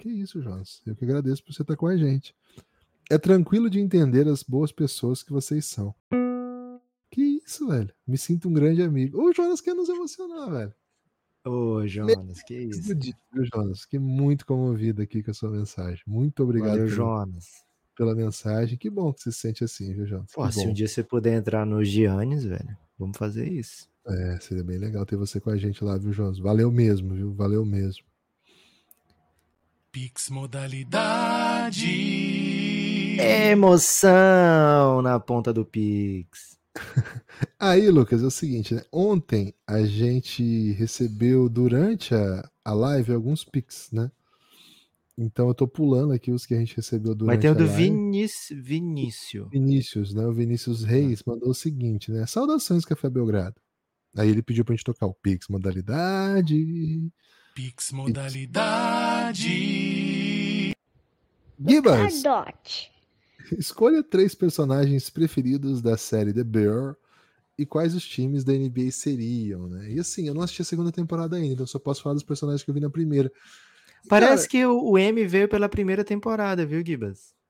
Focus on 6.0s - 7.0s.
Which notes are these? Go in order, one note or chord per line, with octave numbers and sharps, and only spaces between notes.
B3